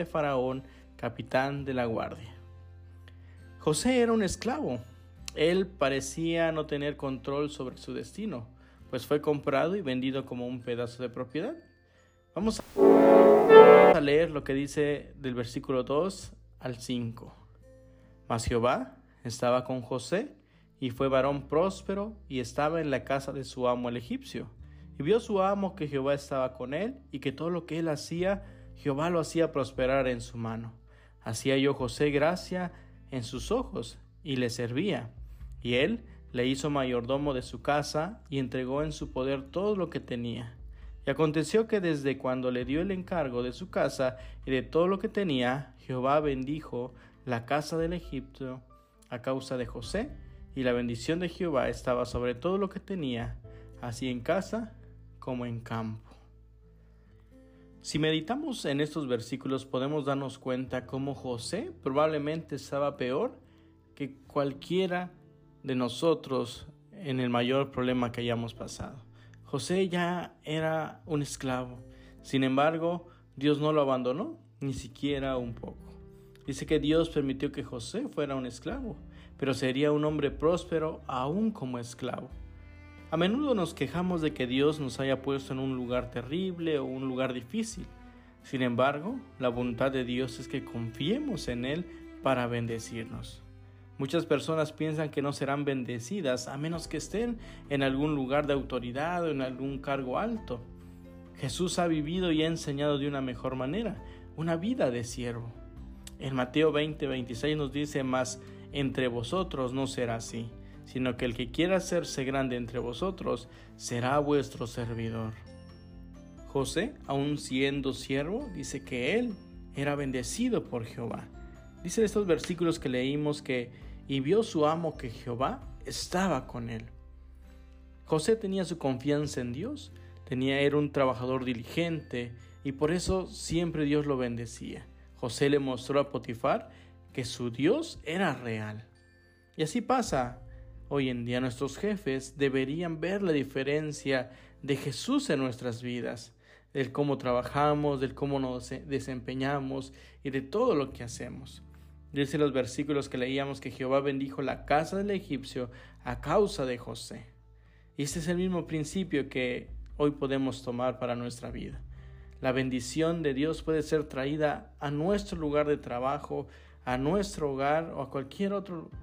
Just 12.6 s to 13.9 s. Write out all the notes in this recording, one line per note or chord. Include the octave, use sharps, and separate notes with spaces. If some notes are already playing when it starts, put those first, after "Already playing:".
F#2 C#3 E3 A3 C#4 G4
G#4
D2 D3 F#3 B3 A4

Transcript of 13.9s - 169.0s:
a leer lo que dice del versículo 2 al 5. Mas Jehová estaba con José, y fue varón próspero y estaba en la casa de su amo el egipcio. Y vio su amo que Jehová estaba con él y que todo lo que él hacía, Jehová lo hacía prosperar en su mano. Hacía yo José gracia en sus ojos y le servía. Y él le hizo mayordomo de su casa y entregó en su poder todo lo que tenía. Y aconteció que desde cuando le dio el encargo de su casa y de todo lo que tenía, Jehová bendijo la casa del Egipto a causa de José y la bendición de Jehová estaba sobre todo lo que tenía, así en casa como en campo. Si meditamos en estos versículos podemos darnos cuenta cómo José probablemente estaba peor que cualquiera de nosotros en el mayor problema que hayamos pasado. José ya era un esclavo, sin embargo Dios no lo abandonó, ni siquiera un poco. Dice que Dios permitió que José fuera un esclavo, pero sería un hombre próspero aún como esclavo. A menudo nos quejamos de que Dios nos haya puesto en un lugar terrible o un lugar difícil. Sin embargo, la voluntad de Dios es que confiemos en Él para bendecirnos. Muchas personas piensan que no serán bendecidas a menos que estén en algún lugar de autoridad o en algún cargo alto. Jesús ha vivido y ha enseñado de una mejor manera, una vida de siervo. En Mateo 20, 26 nos dice, más entre vosotros no será así, sino que el que quiera hacerse grande entre vosotros será vuestro servidor. José, aun siendo siervo, dice que él era bendecido por Jehová. Dice estos versículos que leímos que, y vio su amo que Jehová estaba con él. José tenía su confianza en Dios, tenía, era un trabajador diligente, y por eso siempre Dios lo bendecía. José le mostró a Potifar que su Dios era real. Y así pasa. Hoy en día nuestros jefes deberían ver la diferencia de Jesús en nuestras vidas, del cómo trabajamos, del cómo nos desempeñamos y de todo lo que hacemos. Dice los versículos que leíamos que Jehová bendijo la casa del egipcio a causa de José. Y este es el mismo principio que hoy podemos tomar para nuestra vida. La bendición de Dios puede ser traída a nuestro lugar de trabajo, a nuestro hogar o a cualquier otro